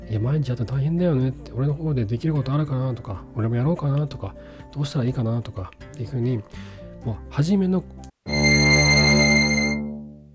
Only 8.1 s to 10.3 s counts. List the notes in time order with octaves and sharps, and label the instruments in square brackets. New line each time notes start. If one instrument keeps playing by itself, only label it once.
[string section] D2 C7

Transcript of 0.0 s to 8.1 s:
いや、毎日やって大変だよねって、俺の方でできることあるかなとか、俺もやろうかなとか、どうしたらいいかなとか、っていうふうに、もう、初めの